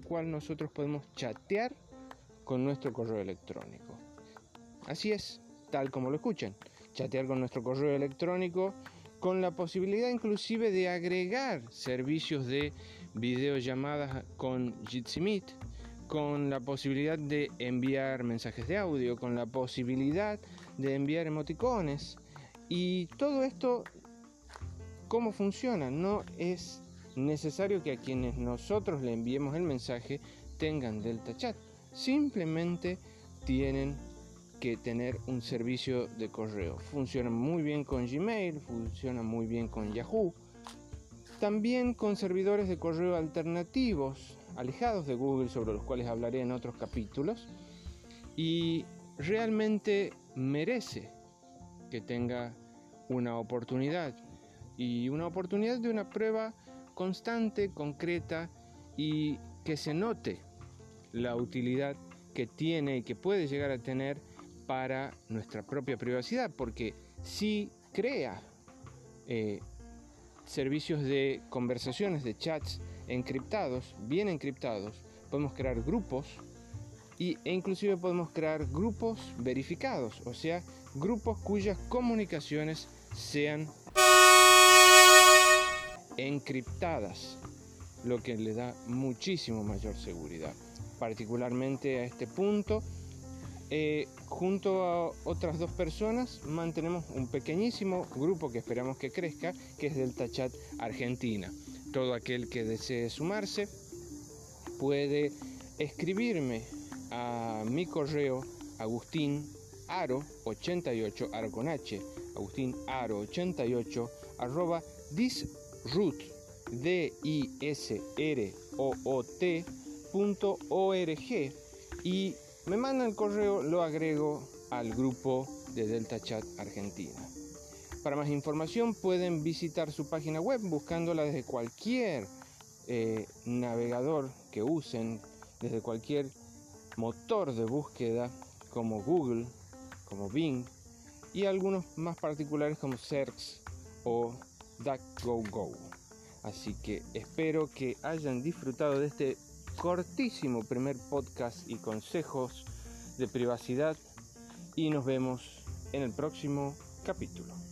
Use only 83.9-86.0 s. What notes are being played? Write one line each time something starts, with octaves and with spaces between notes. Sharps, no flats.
F#4 D#5